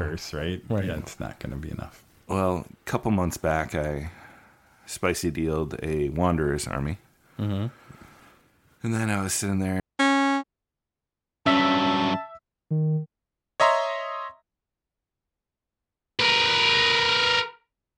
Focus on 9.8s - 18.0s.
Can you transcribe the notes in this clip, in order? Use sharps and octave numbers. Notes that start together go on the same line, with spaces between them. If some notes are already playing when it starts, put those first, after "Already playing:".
C#4
G2 F#3 C#4 E5 A5 E6 B6
D#3
C#5 D#5 E5 A#5 C6
A#4 B4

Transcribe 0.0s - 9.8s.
Curse, right? Right. Yeah, it's not going to be enough. Well, a couple months back, I spicy dealed a Wanderer's army. And then I was sitting there,